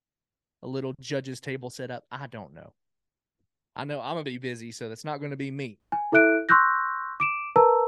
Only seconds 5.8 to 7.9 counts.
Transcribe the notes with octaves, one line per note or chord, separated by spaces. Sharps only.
G#5
E4 A4 E5 F#6 D7
C6 C#6 E6 F#6 G6 A#6
D6 D7 E7
A#4 B4 A5 A#5 E6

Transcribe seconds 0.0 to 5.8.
a little judges table set up. I don't know. I know I'm gonna be busy, so that's not going to be me.